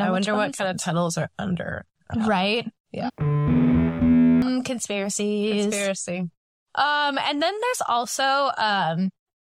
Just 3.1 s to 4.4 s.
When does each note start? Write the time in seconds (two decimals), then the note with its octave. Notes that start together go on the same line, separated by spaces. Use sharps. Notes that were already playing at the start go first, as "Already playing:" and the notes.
3.21 D3
3.47 E2 B3
3.74 E2
4.01 E2 B3